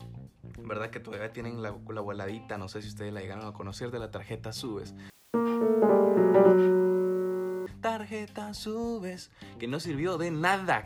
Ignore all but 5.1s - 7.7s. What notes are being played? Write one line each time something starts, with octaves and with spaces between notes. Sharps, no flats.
A#3
A3
G#3
G3
F#3
G3
F#3